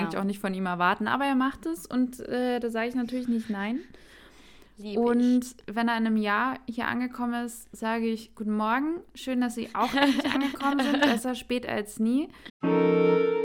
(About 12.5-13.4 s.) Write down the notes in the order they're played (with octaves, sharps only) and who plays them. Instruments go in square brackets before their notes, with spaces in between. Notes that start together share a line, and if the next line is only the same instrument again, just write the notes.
[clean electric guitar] F3 C#4 D#4 [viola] A4 A#4